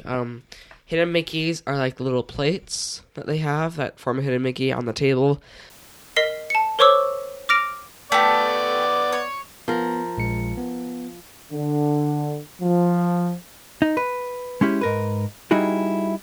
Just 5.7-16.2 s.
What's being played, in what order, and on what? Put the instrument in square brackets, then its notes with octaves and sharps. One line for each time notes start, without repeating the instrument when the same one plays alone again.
[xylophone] A#4 D#5 B6 C7
A5 C#7
A#4 C5 C#5 C#6 D6 E6
D6 F6 A#6 D7 F7
[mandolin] A3 G4 [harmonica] B3 D5
[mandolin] C#5
[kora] F3 A#4 [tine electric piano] B3
[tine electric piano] A#1 G#3 C#7
B3
[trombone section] D3
F3
[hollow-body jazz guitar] D#4
B4
G#3 C#4 E4 G4
G#2 A#4 B4
G3 D#4 E4 F#4 G#4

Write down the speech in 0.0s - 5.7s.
Um, hidden Mickeys are like little plates that they have that form a hidden Mickey on the table,